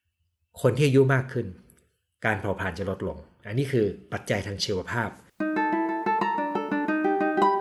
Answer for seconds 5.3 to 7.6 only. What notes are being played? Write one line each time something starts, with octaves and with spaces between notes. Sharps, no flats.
D#4
A4
E4
A4
A4
A4 A#5
D4
A4
D4
D#4
G4
D#4
G4 B5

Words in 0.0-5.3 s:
คนที่อายุมากขึ้นการเผาผลาญจะลดลงอันนี้คือปัจจัยทางชีวภาพ